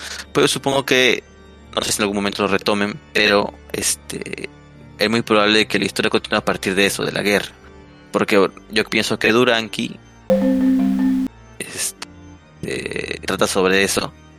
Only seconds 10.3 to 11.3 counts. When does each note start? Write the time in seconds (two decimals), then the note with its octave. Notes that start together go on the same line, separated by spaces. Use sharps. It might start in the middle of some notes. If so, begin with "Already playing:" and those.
Already playing: G3 C5
10.42 C4
10.61 C4
10.79 G3
10.99 C4